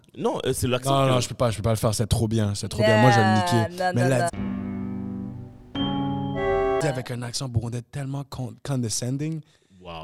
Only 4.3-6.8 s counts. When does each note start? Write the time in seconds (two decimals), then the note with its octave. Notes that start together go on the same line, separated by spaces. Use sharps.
4.33 G2 B2
5.75 G2 C#3 C#4 G7
6.35 E1 G4 C#5 E5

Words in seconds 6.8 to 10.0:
dit avec un accent burundais tellement con- condescending Wow.